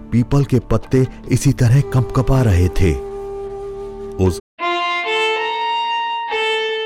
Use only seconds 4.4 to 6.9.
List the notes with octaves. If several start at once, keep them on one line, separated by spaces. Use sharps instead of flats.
F4
A4
A#5
A4